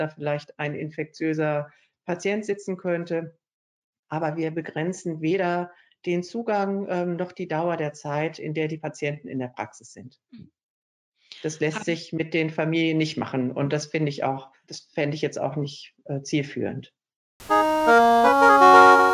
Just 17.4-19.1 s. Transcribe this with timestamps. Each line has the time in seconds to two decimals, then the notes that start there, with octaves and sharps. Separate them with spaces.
17.50 D#4 G#4
17.87 A#3 A#4
18.24 C#4 B4
18.41 A#4
18.49 G#4
18.61 F#4
18.73 A#4
18.98 F#4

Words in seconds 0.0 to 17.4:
da vielleicht ein infektiöser Patient sitzen könnte. Aber wir begrenzen weder den Zugang ähm, noch die Dauer der Zeit, in der die Patienten in der Praxis sind. Das lässt sich mit den Familien nicht machen. Und das finde ich auch, das fände ich jetzt auch nicht äh, zielführend.